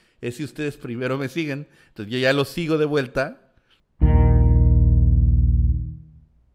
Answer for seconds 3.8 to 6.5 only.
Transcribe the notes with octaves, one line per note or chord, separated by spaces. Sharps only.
A#1 D#2 D#3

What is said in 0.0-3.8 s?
es si ustedes primero me siguen. Entonces yo ya los sigo de vuelta